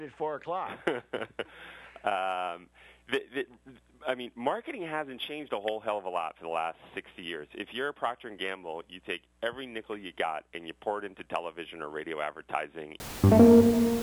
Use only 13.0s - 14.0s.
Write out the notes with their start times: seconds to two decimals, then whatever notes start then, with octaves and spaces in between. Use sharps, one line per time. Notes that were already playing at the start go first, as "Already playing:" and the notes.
13.24 G2
13.31 A3
13.39 A#3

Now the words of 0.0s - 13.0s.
at four o'clock. um, the, the, I mean, marketing hasn't changed a whole hell of a lot for the last 60 years. If you're a Procter and Gamble, you take every nickel you got and you pour it into television or radio advertising,